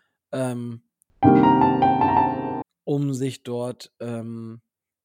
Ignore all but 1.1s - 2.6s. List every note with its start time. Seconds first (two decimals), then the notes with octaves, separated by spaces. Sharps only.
1.23 C3 D#3 G3 A#3 G5
1.43 A#5
1.61 A5
1.82 G5
2.01 A5
2.08 A#5
2.17 A5